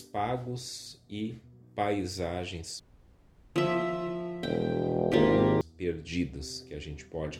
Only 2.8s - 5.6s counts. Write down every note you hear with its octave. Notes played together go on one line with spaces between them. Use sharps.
F3 E5
E1 G5
G#1 A#3 F4 G4